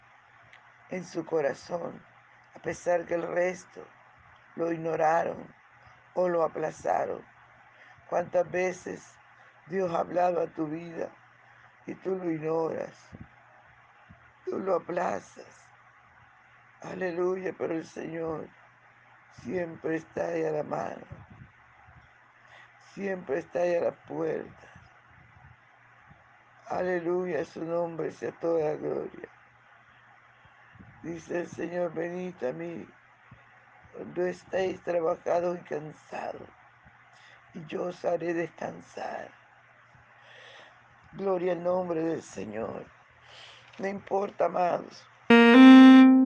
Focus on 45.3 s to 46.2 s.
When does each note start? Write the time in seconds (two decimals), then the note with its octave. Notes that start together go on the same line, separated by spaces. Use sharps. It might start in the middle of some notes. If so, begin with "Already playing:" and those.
Already playing: A#3
45.54 C4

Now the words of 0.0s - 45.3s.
en su corazón, a pesar que el resto lo ignoraron o lo aplazaron. ¿Cuántas veces Dios ha hablado a tu vida y tú lo ignoras? Tú lo aplazas. Aleluya, pero el Señor siempre está ahí a la mano. Siempre está ahí a la puerta. Aleluya, su nombre sea toda la gloria. Dice el Señor, venid a mí cuando estéis trabajados y cansados, y yo os haré descansar. Gloria al nombre del Señor. No importa, amados,